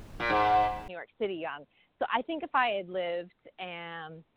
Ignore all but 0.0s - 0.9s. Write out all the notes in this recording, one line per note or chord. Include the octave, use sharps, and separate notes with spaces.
A#2
G#2